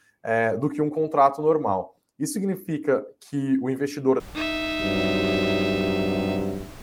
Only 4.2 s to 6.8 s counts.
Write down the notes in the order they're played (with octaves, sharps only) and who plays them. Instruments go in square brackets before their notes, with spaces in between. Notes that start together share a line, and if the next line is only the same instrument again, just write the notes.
[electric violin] D#4 E5
[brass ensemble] G2 C3 F#3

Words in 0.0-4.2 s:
é, do que um contrato normal. Isso significa que o investidor